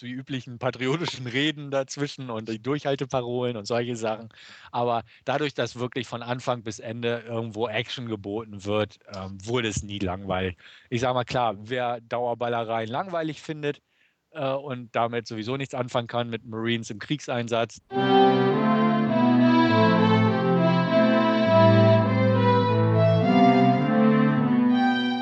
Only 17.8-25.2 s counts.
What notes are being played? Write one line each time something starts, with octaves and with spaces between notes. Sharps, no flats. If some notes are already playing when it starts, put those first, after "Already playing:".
C3 G3 B3 G4
D3 A3 C4 F4
B2 B3 E4
E4
A2 F3 A3 C4
A4
C3 F3 C4 G4
E4
B2 A3 C4 E4
A2 G3 C4
A2 G3 C4 C5
B4
A2 E3 A3
E5
C3 G3 B3 F5
D3 A3 C4
B2 B3
G5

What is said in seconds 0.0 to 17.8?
die üblichen patriotischen Reden dazwischen und die Durchhalteparolen und solche Sachen. Aber dadurch, dass wirklich von Anfang bis Ende irgendwo Action geboten wird, ähm, wurde es nie langweilig. Ich sage mal klar, wer Dauerballereien langweilig findet äh, und damit sowieso nichts anfangen kann mit Marines im Kriegseinsatz,